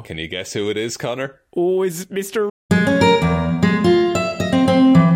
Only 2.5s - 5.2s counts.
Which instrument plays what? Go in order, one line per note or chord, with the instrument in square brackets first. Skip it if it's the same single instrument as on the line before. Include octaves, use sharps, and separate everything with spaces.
[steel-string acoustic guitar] G#3
C#4
A#4
E2
G#3
F4
E5
D#5
C4
C4
E3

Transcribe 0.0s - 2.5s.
Can you guess who it is, Conor? Oh, is Mr.